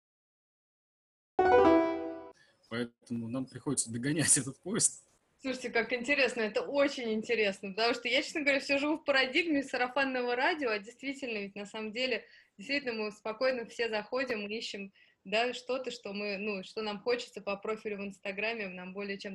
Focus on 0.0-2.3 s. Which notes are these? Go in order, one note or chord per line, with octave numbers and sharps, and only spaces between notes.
F#4
F#5
B4
G4
E4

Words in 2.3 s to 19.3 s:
Поэтому нам приходится догонять этот поезд. Слушайте, как интересно, это очень интересно, потому что я, честно говоря, все живу в парадигме сарафанного радио, а действительно, ведь на самом деле, действительно, мы спокойно все заходим, ищем да, что-то, что мы, ну, что нам хочется по профилю в Инстаграме, нам более чем